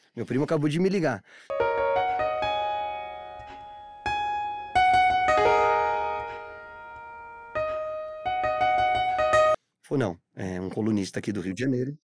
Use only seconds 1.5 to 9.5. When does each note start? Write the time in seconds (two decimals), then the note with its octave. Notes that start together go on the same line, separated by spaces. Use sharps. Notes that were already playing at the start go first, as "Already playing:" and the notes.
Already playing: C#5 D#5
1.60 A#4
1.78 C#5
1.96 F#5
2.19 D#5
2.42 G#5
4.06 G#5
4.75 F#5
4.93 F#5
5.10 F#5
5.28 D#5
5.37 G#4
5.45 A#4
7.55 D#5
8.26 F#5
8.44 D#5
8.61 F#5
8.78 F#5
8.95 F#5
9.18 D#5
9.33 D#5